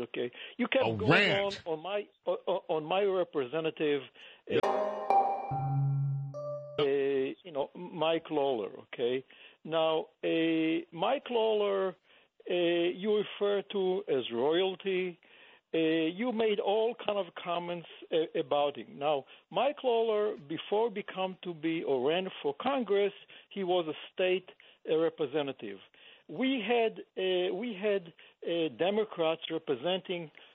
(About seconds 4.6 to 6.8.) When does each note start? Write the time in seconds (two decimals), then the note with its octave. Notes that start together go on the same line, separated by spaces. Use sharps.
4.63 G#3 C4 A5
5.10 G5
5.51 C#3
6.34 D5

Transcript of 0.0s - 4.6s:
Okay, you kept A going rant. on on my on, on my representative, Yep.